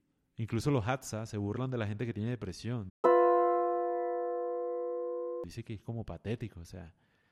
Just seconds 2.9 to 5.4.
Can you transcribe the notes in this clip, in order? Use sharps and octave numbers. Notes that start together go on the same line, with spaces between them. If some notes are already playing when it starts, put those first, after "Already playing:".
F4 B4 E6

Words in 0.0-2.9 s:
Incluso los Hatsa se burlan de la gente que tiene depresión.